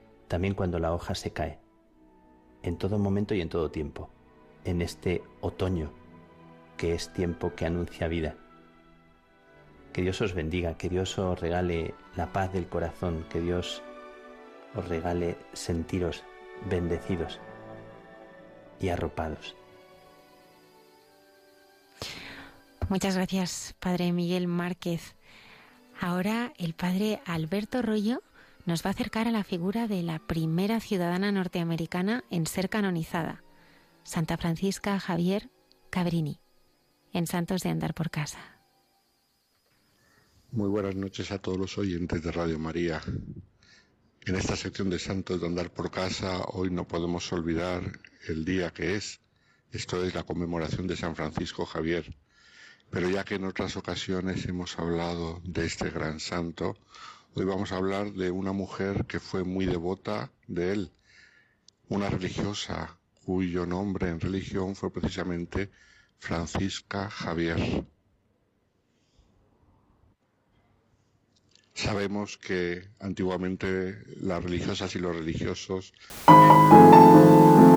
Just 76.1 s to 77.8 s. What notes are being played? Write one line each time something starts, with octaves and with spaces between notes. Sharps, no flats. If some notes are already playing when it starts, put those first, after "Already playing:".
G#1 B5
B5
G#2 F3 A3 C4 G#5
A5
G#1
F3 A3 C4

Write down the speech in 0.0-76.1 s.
también cuando la hoja se cae en todo momento y en todo tiempo, en este otoño que es tiempo que anuncia vida. Que Dios os bendiga, que Dios os regale la paz del corazón, que Dios os regale sentiros bendecidos y arropados. Muchas gracias, Padre Miguel Márquez. Ahora el Padre Alberto Rollo nos va a acercar a la figura de la primera ciudadana norteamericana en ser canonizada, Santa Francisca Javier Cabrini, en Santos de Andar por Casa. Muy buenas noches a todos los oyentes de Radio María. En esta sección de Santos de Andar por Casa hoy no podemos olvidar el día que es, esto es la conmemoración de San Francisco Javier. Pero ya que en otras ocasiones hemos hablado de este gran santo, Hoy vamos a hablar de una mujer que fue muy devota de él, una religiosa cuyo nombre en religión fue precisamente Francisca Javier. Sabemos que antiguamente las religiosas y los religiosos